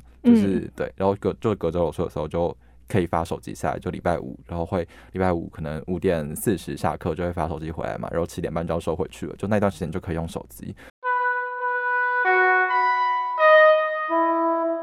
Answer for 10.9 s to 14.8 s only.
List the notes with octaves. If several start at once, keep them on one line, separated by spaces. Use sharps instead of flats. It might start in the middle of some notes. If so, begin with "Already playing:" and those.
B4
B4
F#4
B5
D#5
E4